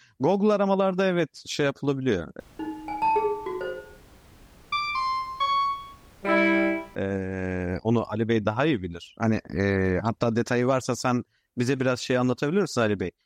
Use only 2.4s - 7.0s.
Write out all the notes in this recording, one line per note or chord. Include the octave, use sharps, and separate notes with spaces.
D#4
G#5
A5
G#4
F#4
C5
D6
C6
C#6
G3 E4